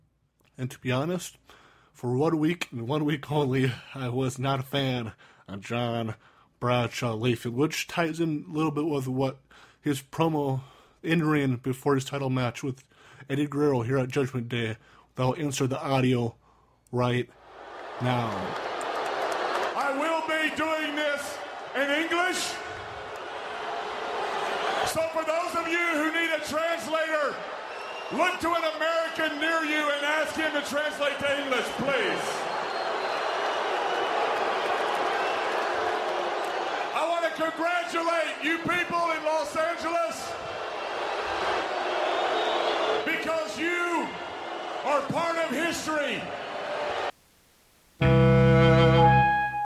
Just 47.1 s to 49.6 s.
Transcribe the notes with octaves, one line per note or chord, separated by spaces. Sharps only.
C2 C3 E3
G#5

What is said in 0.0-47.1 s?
And to be honest, for one week and one week only, I was not a fan of John Bradshaw Layfield, which ties in a little bit with what his promo in ring before his title match with Eddie Guerrero here at Judgment Day. They'll insert the audio right now. I will be doing this in English. So, for those of you who need a translator, look to an American near you and ask him to translate to English, please. I want to congratulate you people in Los Angeles because you are part of history.